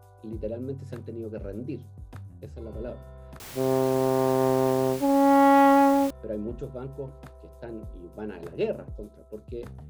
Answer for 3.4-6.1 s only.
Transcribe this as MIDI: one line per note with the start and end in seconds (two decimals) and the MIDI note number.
3.57 4.94 48
5.02 6.06 61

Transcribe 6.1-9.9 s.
Pero hay muchos bancos que están y van a la guerra contra, porque